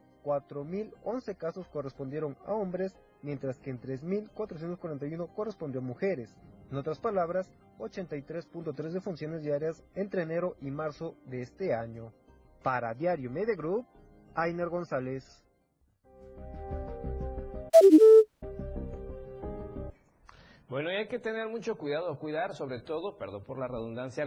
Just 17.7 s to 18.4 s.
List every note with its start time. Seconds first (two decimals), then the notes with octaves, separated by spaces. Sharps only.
17.74 E5
17.82 G4
17.91 D#4
18.00 A4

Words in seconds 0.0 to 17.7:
4.011 casos correspondieron a hombres, mientras que en 3.441 correspondió a mujeres. En otras palabras, 83.3 defunciones diarias entre enero y marzo de este año. Para Diario Media Group, Ainer González.